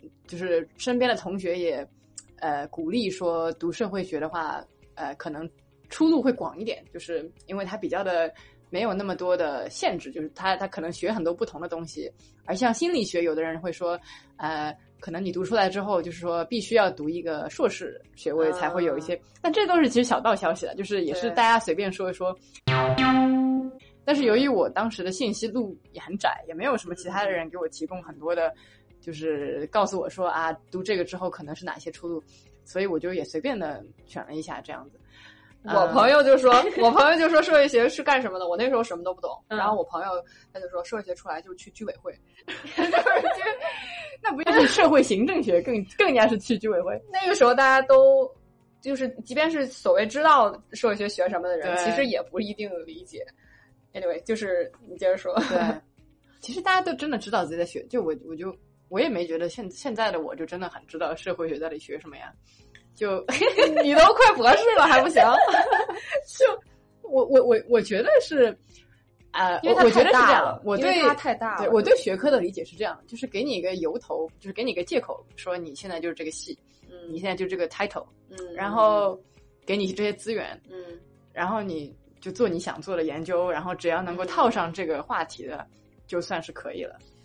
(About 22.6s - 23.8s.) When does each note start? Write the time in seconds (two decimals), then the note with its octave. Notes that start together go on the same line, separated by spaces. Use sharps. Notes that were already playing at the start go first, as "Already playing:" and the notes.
22.67 C3
22.98 C4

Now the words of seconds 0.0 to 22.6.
就是身边的同学也呃鼓励说读社会学的话，呃可能出路会广一点，就是因为它比较的没有那么多的限制，就是他他可能学很多不同的东西。而像心理学，有的人会说，呃，可能你读出来之后，就是说必须要读一个硕士学位才会有一些，但这都是其实小道消息了，就是也是大家随便说一说。